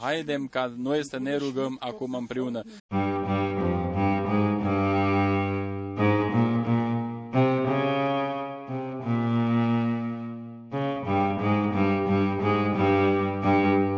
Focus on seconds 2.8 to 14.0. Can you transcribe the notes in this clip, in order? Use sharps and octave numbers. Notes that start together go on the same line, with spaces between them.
G2 G3
G2 G3
F2 F3
G2 G3
G#2 G#3
G2 G3
G#2 G#3
A#2
A#2
C3
C#3
C3
A#2
C#3
G2 G3
G#2 G#3
G2 G3
G2 G3
G#2 G#3
G2 G3
G2 G3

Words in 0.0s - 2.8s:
Haidem ca noi să ne rugăm acum împreună.